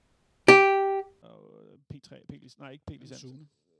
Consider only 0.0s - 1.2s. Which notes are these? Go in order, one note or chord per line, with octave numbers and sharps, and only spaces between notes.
G4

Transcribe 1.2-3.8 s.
og P3, P-licens. Nej, ikke P-licens. Sune.